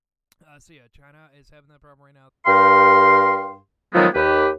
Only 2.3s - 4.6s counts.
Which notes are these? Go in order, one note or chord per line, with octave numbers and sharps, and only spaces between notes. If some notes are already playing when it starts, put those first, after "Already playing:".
G2 G4 A#4 F5 C6
D#3 F3 F#3 G#3 A3 B3
D#2 G4 B4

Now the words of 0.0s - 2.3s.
Uh, so yeah, China is having that problem right now.